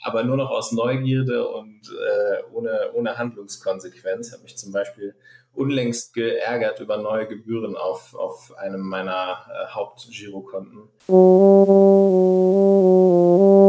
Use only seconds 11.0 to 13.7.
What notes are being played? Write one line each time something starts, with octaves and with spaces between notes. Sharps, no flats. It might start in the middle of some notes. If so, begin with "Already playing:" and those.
F#3
G3
G3
F#3
G3
F#3
F3
G3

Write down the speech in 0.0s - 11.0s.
Aber nur noch aus Neugierde und äh, ohne, ohne Handlungskonsequenz. Ich habe mich zum Beispiel unlängst geärgert über neue Gebühren auf, auf einem meiner äh, Hauptgirokonten.